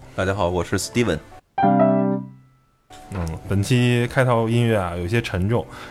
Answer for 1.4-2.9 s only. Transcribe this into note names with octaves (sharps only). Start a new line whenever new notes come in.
G5
C3 G3 D4 F5
E5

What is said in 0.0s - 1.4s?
大家好，我是 Steven。